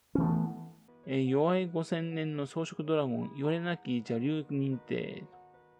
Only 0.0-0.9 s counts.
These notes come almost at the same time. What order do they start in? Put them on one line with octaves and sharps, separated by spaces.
C#4 E3 A3 B3